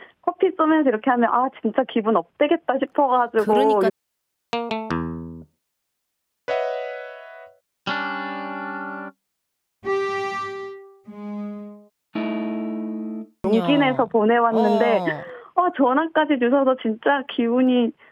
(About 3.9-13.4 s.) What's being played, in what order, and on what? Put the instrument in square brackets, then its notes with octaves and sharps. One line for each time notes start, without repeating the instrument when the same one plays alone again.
[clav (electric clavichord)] A#3
A3
E2
[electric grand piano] B4 C#5 D#5 E5 F#5
[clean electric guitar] G3 C#4 D4
[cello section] G4
G#3
[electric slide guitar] A3 D#4 E4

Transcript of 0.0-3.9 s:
커피 쏘면서 이렇게 하면 아 진짜 기분 업되겠다 싶어가지고 그러니까요.